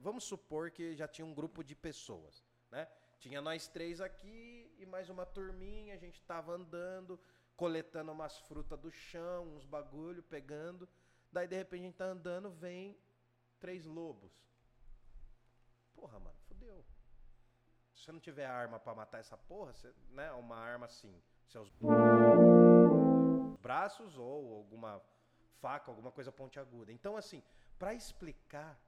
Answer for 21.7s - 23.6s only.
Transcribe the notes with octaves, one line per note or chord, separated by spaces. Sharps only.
A#2 A3 D4
F3 A#3 D4
E3 A3 C4